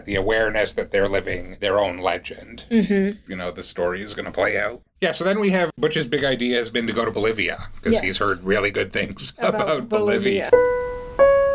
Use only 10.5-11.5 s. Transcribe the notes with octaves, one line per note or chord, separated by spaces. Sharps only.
B4
C#5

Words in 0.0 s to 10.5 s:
The awareness that they're living their own legend. Mm-hmm. You know, the story is going to play out. Yeah, so then we have Butch's big idea has been to go to Bolivia because Yes. he's heard really good things About about, Bolivia.